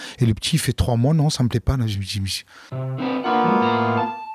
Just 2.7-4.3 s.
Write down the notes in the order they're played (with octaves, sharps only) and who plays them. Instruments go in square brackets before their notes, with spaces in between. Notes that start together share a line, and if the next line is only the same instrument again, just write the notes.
[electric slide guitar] C3
D3 C4 B4
[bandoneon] A#3 B3 F4 [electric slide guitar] D4 F#5
[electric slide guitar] F3 F#3 G#3
A2 A#5
A5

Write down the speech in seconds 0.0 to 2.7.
Et le petit, il fait trois mois, non, ça me plaît pas. Je me dis, mais,